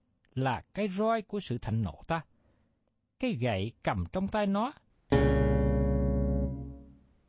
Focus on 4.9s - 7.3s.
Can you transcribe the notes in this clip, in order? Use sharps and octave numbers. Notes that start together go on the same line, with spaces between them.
C2 A#2 C#3